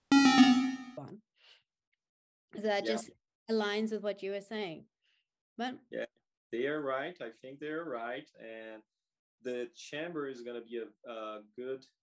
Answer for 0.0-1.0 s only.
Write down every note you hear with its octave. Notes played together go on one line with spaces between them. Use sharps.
C#4
C4
B3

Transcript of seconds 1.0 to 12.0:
on. So that yeah. just aligns with what you were saying. But yeah, they are right. I think they're right. And the chamber is going to be a, a good